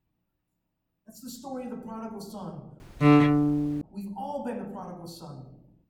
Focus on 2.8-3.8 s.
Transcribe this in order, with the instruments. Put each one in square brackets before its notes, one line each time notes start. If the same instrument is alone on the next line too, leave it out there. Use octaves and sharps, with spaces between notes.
[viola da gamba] D3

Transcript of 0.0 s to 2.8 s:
That's the story of the prodigal son.